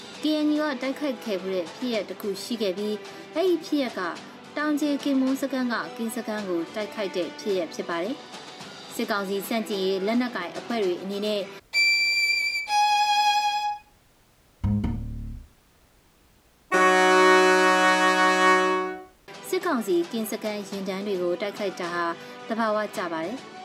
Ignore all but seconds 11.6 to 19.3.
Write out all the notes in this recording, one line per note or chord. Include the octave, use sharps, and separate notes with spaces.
D7
G#5
G#2
D1
F#3 D#4 F#4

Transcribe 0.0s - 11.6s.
KNU ကတိုက်ခိုက်ခဲ့မှုတဲ့ဖြစ်ရပ်တစ်ခုရှိခဲ့ပြီး အဲ့ဒီဖြစ်ရပ်ကတောင်ကျေကင်မွန်းစခန်းကကင်းစခန်းကိုတိုက်ခိုက်တဲ့ဖြစ်ရပ်ဖြစ်ပါတယ်။စစ်ကောင်စီစန့်ကျင်ရေးလက်နက်ကိုင်အဖွဲ့တွေအနေနဲ့